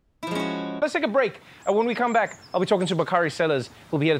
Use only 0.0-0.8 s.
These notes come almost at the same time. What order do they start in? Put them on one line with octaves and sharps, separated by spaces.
E4 F3 G#3 C#4 F#4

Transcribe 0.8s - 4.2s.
let's take a break. Uh, when we come back, I'll be talking to Bakari Sellers, who'll be here to